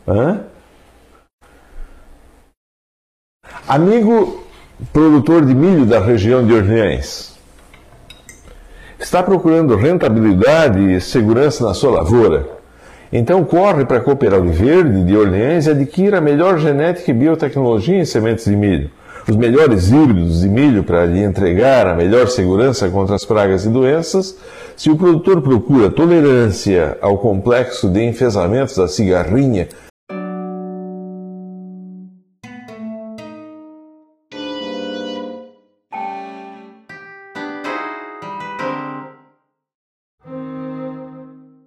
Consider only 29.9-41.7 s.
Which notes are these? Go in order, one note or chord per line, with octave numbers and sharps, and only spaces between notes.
F#3 D4 F#4 D5
B3
A3
D#4
D2 G#2 D4 B4
G2 A#3
G3 A3 C#4 G5 A5
G4
B3 D4 G4
D#4 E4 F#4 G#4 C5 D#5
G3
B4
D3 G#3 C4 G4 A#4
D#3 C4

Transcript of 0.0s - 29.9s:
Hã? Amigo produtor de milho da região de Orleans, está procurando rentabilidade e segurança na sua lavoura? Então corre para a Cooperal Verde de Orleans e adquira a melhor genética e biotecnologia em sementes de milho. Os melhores híbridos de milho para lhe entregar a melhor segurança contra as pragas e doenças. Se o produtor procura tolerância ao complexo de enfesamentos da cigarrinha